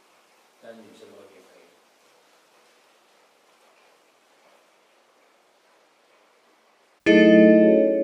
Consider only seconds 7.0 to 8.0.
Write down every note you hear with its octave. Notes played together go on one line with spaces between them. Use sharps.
F#3 A3 D#4 E4 G#4 A4 D#5
C#4 F#4 C#5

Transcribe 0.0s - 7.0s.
但是女生会偏黑。